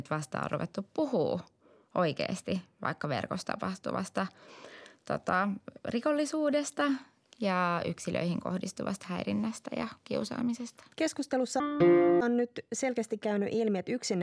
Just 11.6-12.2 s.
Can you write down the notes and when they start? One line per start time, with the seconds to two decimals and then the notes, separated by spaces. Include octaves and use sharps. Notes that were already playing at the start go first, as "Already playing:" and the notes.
Already playing: D4
11.80 F3